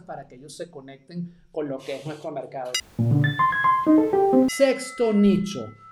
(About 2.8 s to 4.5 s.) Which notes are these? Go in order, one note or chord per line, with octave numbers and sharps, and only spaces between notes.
A#2
D3
A6
C6
G#6
C6
D#4
A4
G4
C4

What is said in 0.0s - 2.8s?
para que ellos se conecten con lo que es nuestro mercado.